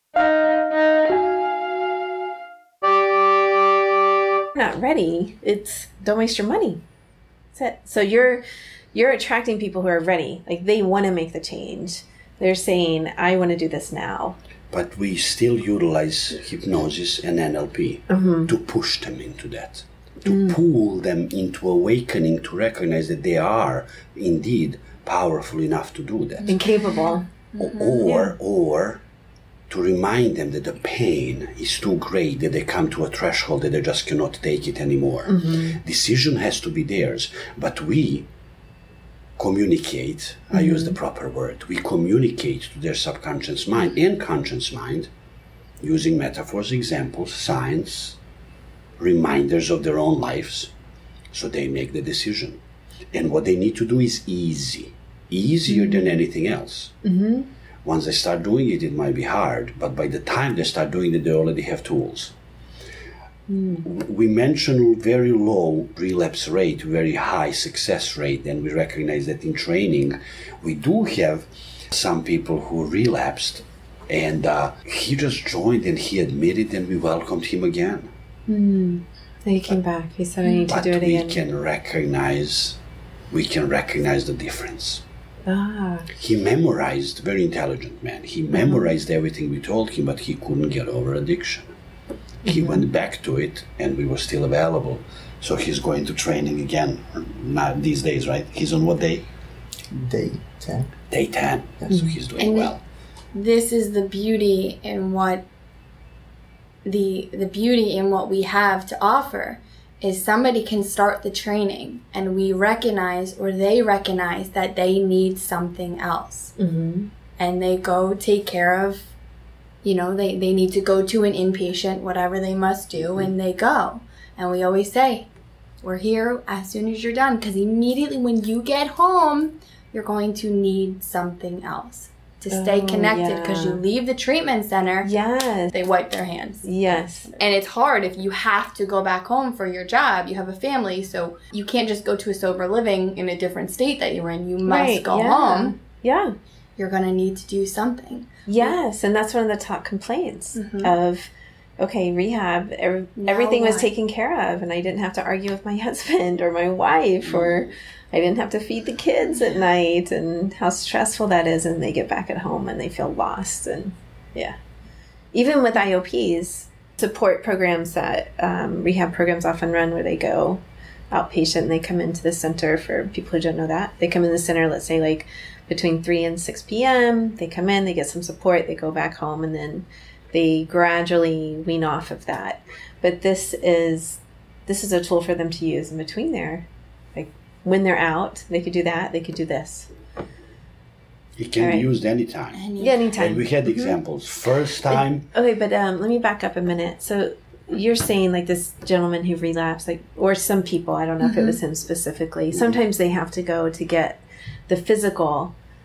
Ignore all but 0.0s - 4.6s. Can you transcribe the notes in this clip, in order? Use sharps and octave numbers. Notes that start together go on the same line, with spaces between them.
D#4 F5
D#4
F#4 F5 G#5
G4 D5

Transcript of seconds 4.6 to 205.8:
not ready, it's don't waste your money. That's it. So you're you're attracting people who are ready. Like they want to make the change. They're saying, "I want to do this now." But we still utilize hypnosis and NLP mm-hmm. to push them into that, to pull them into awakening to recognize that they are indeed powerful enough to do that. Incapable. O- or or to remind them that the pain is too great that they come to a threshold that they just cannot take it anymore. Mm-hmm. Decision has to be theirs, but we communicate. I mm-hmm. use the proper word. We communicate to their subconscious mind and conscious mind using metaphors, examples, science, reminders of their own lives, so they make the decision. And what they need to do is easy, easier than anything else. Once they start doing it, it might be hard, but by the time they start doing it, they already have tools. We mentioned very low relapse rate, very high success rate, and we recognize that in training, we do have some people who relapsed, and uh, he just joined and he admitted, and we welcomed him again. And he came back. He said, "I need to do it we again." can recognize, we can recognize the difference. ah, He memorized, very intelligent man. He uh-huh. memorized everything we told him, but he couldn't get over addiction. He uh-huh. went back to it, and we were still available. So he's going to training again. Not these days, right? He's on what day? day ten. Day ten. So he's doing And- well. this is the beauty in what the the beauty in what we have to offer is somebody can start the training and we recognize or they recognize that they need something else. Mm-hmm. And they go take care of you know they, they need to go to an inpatient whatever they must do mm-hmm. and they go. And we always say we're here as soon as you're done because immediately when you get home you're going to need something else to stay Oh, connected because yeah. you leave the treatment center, Yes. they wipe their hands. Yes. And it's hard if you have to go back home for your job. You have a family, so you can't just go to a sober living in a different state that you're in. You must Right, go yeah. home. Yeah. You're going to need to do something. Yes, and that's one of the top complaints mm-hmm. of okay, rehab. everything was taken care of, and I didn't have to argue with my husband or my wife, or mm-hmm. I didn't have to feed the kids at night, and how stressful that is. And they get back at home and they feel lost, and yeah, even with IOPs, support programs that um, rehab programs often run, where they go outpatient and they come into the center for people who don't know that they come in the center let's say like between 3 and 6 p.m they come in they get some support they go back home and then they gradually wean off of that but this is this is a tool for them to use in between there when they're out they could do that they could do this It can All be used anytime. yeah anytime And we had mm-hmm. examples. First time, Okay, but um, let me back up a minute. So you're saying like this gentleman who relapsed, like, or some people, I don't know if it mm-hmm. was him specifically. Sometimes they have to go to get the physical